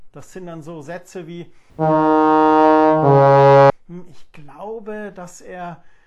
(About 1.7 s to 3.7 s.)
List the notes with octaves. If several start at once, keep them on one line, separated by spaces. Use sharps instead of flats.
D#3
C#3